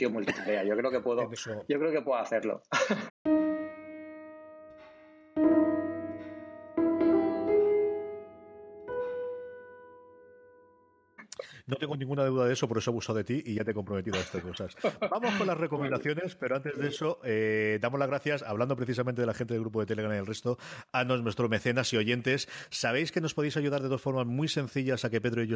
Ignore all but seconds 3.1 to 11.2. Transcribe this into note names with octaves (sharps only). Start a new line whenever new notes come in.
D#4
D#4
E4
D#4
E4
E4
G4
G#4
B4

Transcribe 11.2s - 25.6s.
No tengo ninguna duda de eso, por eso he abusado de ti y ya te he comprometido a estas cosas. Vamos con las recomendaciones, pero antes de eso, eh, damos las gracias, hablando precisamente de la gente del grupo de Telegram y el resto, a nuestros mecenas y oyentes. Sabéis que nos podéis ayudar de dos formas muy sencillas a que Pedro y yo